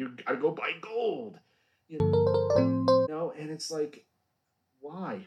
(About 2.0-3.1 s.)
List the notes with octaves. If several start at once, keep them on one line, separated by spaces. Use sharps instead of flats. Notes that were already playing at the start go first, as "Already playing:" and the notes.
Already playing: G2 D3 F3 A#3 A4
A#4
C5
A#4
D5
A2 F3 C4 C5
C5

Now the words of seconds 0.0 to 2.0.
You got to go buy gold. You